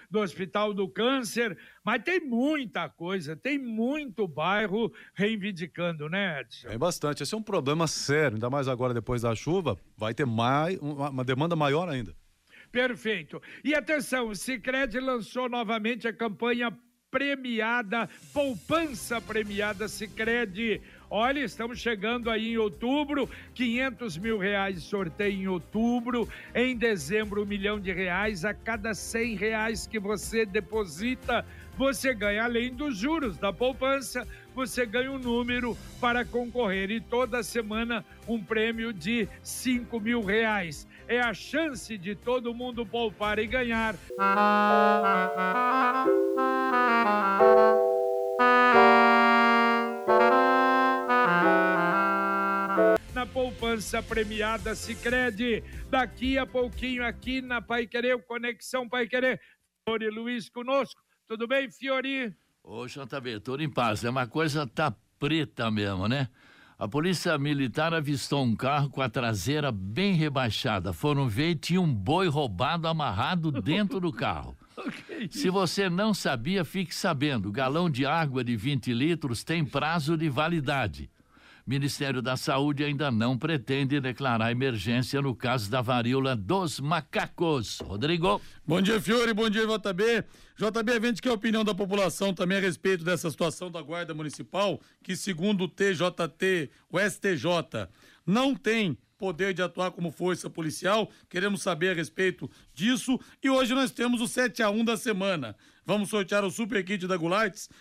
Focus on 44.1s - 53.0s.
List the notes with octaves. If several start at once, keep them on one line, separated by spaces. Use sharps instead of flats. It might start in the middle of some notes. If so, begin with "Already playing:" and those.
Already playing: F#4 B4
G3
G#3
A4 D5 F5
G3
F#3
F#3
B3
C4
B3
C4
E4 G4 C5
C4
B3
A#3
G#3
G3
A3 G4 B4 E5 G5
A3
B3
A#3 G4 A#4 D5 F#5 B5
A3 F#4 B4 D5 F5 A5
A#3
C4
B3
F3
F#3 E4 G4 C5 E5 G#5
F3
G3
G3
F#3 E4 A4 C5 E5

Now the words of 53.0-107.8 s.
na poupança premiada Sicredi. Daqui a pouquinho aqui na Pai Querer, Conexão Pai Querer. Fiore Luiz conosco. Tudo bem, Fiori? Ô, JB, tudo em paz. É uma coisa tá preta mesmo, né? A polícia militar avistou um carro com a traseira bem rebaixada. Foram ver e tinha um boi roubado amarrado dentro do carro. Se você não sabia, fique sabendo: galão de água de 20 litros tem prazo de validade. Ministério da Saúde ainda não pretende declarar emergência no caso da varíola dos macacos. Rodrigo. Bom dia, Fiore. Bom dia, JB. JB, a gente quer a opinião da população também a respeito dessa situação da Guarda Municipal, que segundo o TJT, o STJ, não tem poder de atuar como força policial. Queremos saber a respeito disso. E hoje nós temos o 7 a 1 da semana. Vamos sortear o super kit da Gulates,